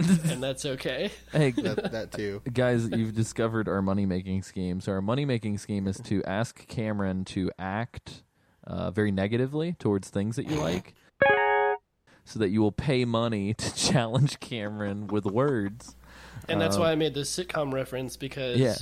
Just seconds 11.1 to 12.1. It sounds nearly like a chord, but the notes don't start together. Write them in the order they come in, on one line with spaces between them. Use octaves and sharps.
C#5 G#5 G#4 F#5 A#5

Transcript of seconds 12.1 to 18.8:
so that you will pay money to challenge Cameron with words. And that's why I made the sitcom reference because Yeah.